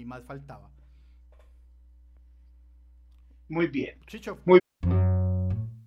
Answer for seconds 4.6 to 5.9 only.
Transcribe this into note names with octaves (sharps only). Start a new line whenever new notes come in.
F2
F#2
A2